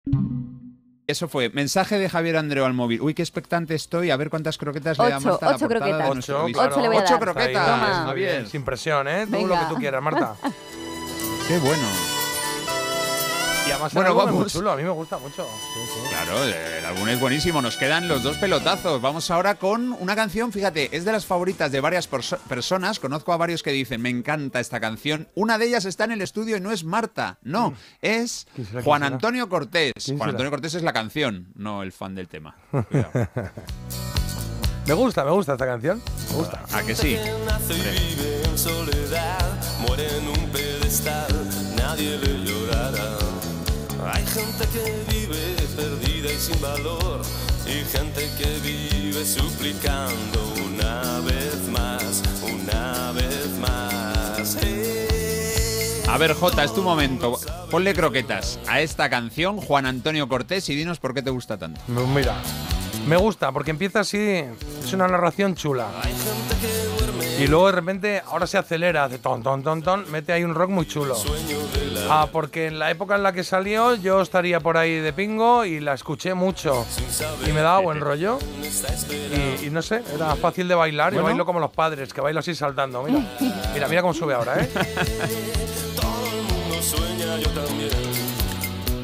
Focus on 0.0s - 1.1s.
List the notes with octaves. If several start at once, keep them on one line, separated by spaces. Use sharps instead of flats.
C#4
C3
G3
A3
B3